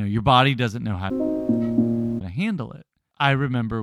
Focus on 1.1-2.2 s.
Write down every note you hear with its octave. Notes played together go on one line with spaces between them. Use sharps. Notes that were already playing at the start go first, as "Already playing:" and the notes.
Already playing: C4 F#4
D#4
A#2
A#2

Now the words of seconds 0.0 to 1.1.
your body doesn't know how